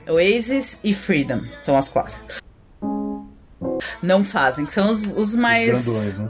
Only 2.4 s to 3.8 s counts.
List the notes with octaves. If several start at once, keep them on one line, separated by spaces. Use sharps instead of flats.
G#3 C#4 G#4
E3 C4 F#4 C5